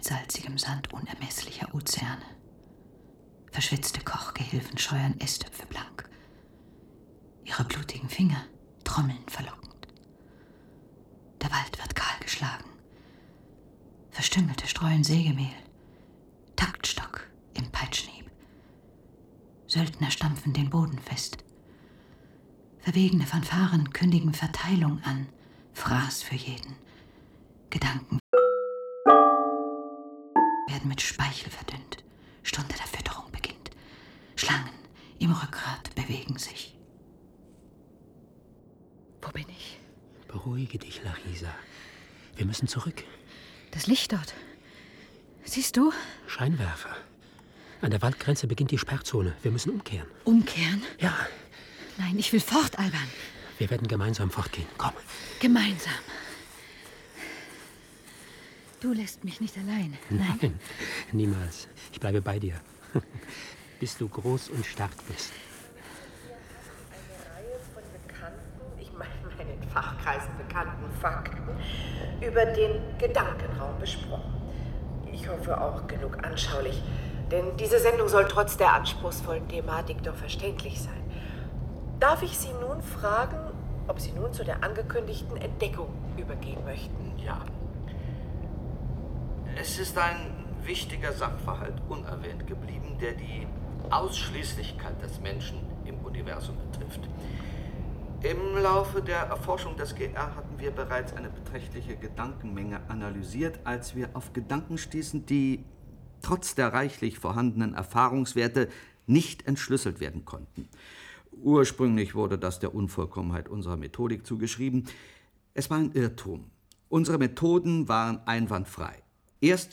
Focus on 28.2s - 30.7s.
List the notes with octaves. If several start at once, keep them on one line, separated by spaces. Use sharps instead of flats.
B4 E6
C#4 D4 A4 D5 F5 D6
D#4 E4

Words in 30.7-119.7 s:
werden mit Speichel verdünnt. Stunde der Fütterung beginnt. Schlangen im Rückgrat bewegen sich. Wo bin ich? Beruhige dich, Larisa. Wir müssen zurück. Das Licht dort. Siehst du? Scheinwerfer. An der Waldgrenze beginnt die Sperrzone. Wir müssen umkehren. Umkehren? Ja. Nein, ich will fort, Alban. Wir werden gemeinsam fortgehen. Komm. Gemeinsam. Du lässt mich nicht allein. Nein. Nein, niemals. Ich bleibe bei dir. Bis du groß und stark bist. Eine Reihe von bekannten, ich meine meinen Fachkreisen bekannten Fakten über den Gedankenraum besprochen. Ich hoffe auch genug anschaulich, denn diese Sendung soll trotz der anspruchsvollen Thematik doch verständlich sein. Darf ich Sie nun fragen, ob Sie nun zu der angekündigten Entdeckung übergehen möchten? Ja. Es ist ein wichtiger Sachverhalt unerwähnt geblieben, der die Ausschließlichkeit des Menschen im Universum betrifft. Im Laufe der Erforschung des GR hatten wir bereits eine beträchtliche Gedankenmenge analysiert, als wir auf Gedanken stießen, die trotz der reichlich vorhandenen Erfahrungswerte nicht entschlüsselt werden konnten. Ursprünglich wurde das der Unvollkommenheit unserer Methodik zugeschrieben. Es war ein Irrtum. Unsere Methoden waren einwandfrei. Erst